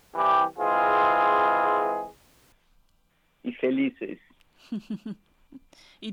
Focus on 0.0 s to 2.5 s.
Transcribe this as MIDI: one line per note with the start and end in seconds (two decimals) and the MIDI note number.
0.16 0.43 36
0.16 0.43 52
0.16 0.43 67
0.59 2.05 52
0.59 2.05 56
0.59 2.05 60
0.59 2.05 65
0.59 2.05 68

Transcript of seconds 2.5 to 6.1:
y felices. ¿Y